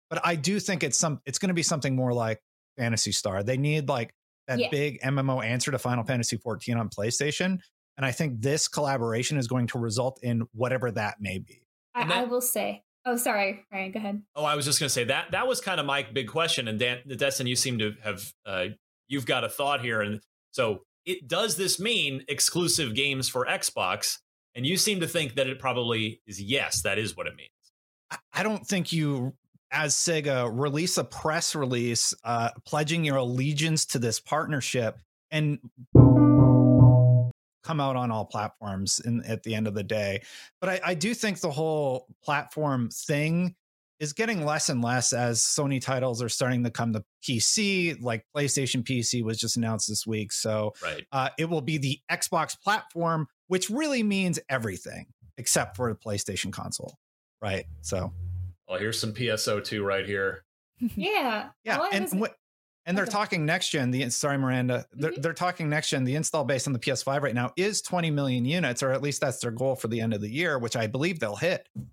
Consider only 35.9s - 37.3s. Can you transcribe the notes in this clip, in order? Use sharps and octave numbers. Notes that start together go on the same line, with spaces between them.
B2 C#4
D4
B2
B2